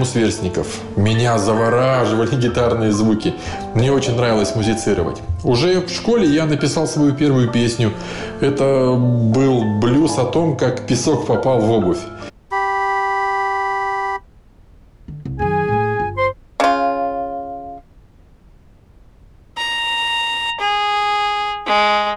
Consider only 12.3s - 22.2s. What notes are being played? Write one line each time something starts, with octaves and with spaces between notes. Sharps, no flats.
G4 B5
D3
C2
F#2 D#3 G#4 G#5
A2 A3
G1 F4
C5 C6
C#3 F4
A#5
G#4
G#3